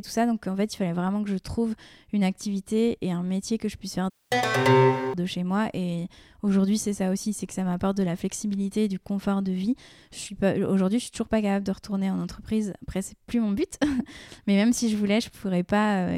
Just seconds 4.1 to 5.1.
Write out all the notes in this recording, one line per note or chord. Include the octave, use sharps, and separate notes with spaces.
B3
A3
C3
C3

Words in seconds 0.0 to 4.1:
et tout ça. Donc en fait il fallait vraiment que je trouve une activité et un métier que je puisse faire